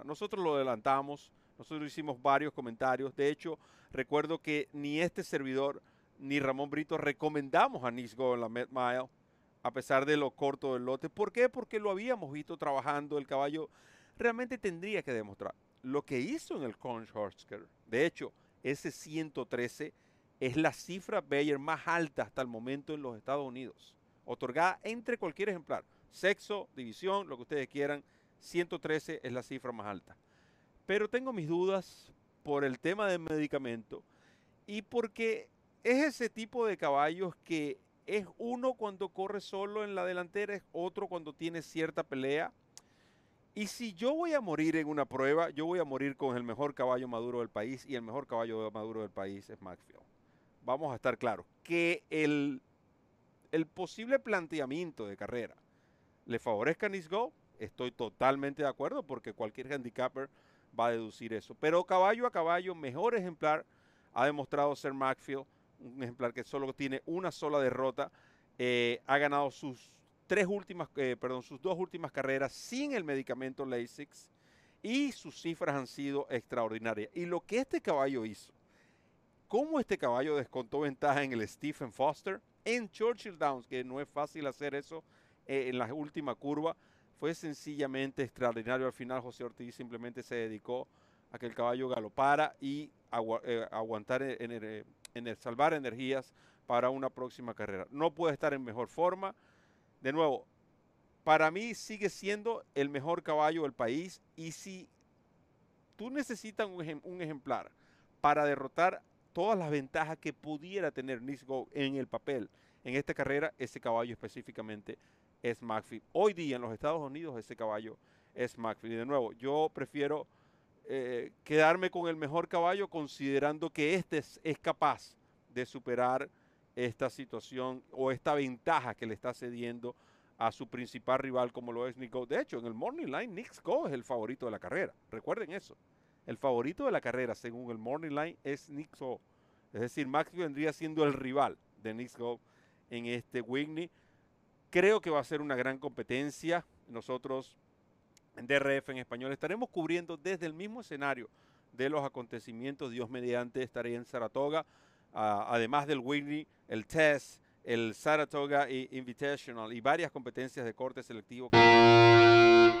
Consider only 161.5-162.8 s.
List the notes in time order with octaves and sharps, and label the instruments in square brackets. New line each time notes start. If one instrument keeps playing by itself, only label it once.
[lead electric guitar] F4 A#4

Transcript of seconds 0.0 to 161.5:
Nosotros lo adelantamos, nosotros hicimos varios comentarios. De hecho, recuerdo que ni este servidor ni Ramón Brito recomendamos a Nisgo en la Med Mile a pesar de lo corto del lote. ¿Por qué? Porque lo habíamos visto trabajando. El caballo realmente tendría que demostrar lo que hizo en el Kornhorsker. De hecho, ese 113 es la cifra Bayer más alta hasta el momento en los Estados Unidos, otorgada entre cualquier ejemplar. Sexo, división, lo que ustedes quieran, 113 es la cifra más alta. Pero tengo mis dudas por el tema del medicamento y porque es ese tipo de caballos que es uno cuando corre solo en la delantera, es otro cuando tiene cierta pelea. Y si yo voy a morir en una prueba, yo voy a morir con el mejor caballo maduro del país y el mejor caballo maduro del país es Maxfield. Vamos a estar claros que el, el posible planteamiento de carrera le favorezca a Nisgo, estoy totalmente de acuerdo porque cualquier handicapper va a deducir eso. Pero caballo a caballo, mejor ejemplar ha demostrado ser Maxfield un ejemplar que solo tiene una sola derrota, eh, ha ganado sus tres últimas, eh, perdón, sus dos últimas carreras sin el medicamento Lasix y sus cifras han sido extraordinarias. Y lo que este caballo hizo, cómo este caballo descontó ventaja en el Stephen Foster, en Churchill Downs, que no es fácil hacer eso eh, en la última curva, fue sencillamente extraordinario. Al final José Ortiz simplemente se dedicó a que el caballo galopara y aguantar en salvar energías para una próxima carrera. No puede estar en mejor forma. De nuevo, para mí sigue siendo el mejor caballo del país y si tú necesitas un, ejemplar para derrotar todas las ventajas que pudiera tener Nisgo en el papel en esta carrera, ese caballo específicamente es McPhee. Hoy día en los Estados Unidos ese caballo es McPhee. Y de nuevo, yo prefiero eh, quedarme con el mejor caballo considerando que este es, capaz de superar esta situación o esta ventaja que le está cediendo a su principal rival como lo es Nick De hecho, en el Morning Line, Nick Go es el favorito de la carrera. Recuerden eso. El favorito de la carrera, según el Morning Line, es Nick Go. Es decir, Max vendría siendo el rival de Nick Go en este Whitney. Creo que va a ser una gran competencia. Nosotros en DRF en español estaremos cubriendo desde el mismo escenario de los acontecimientos. Dios mediante estaré en Saratoga, ah, además del Whitney, el Test, el Saratoga Invitational y varias competencias de corte selectivo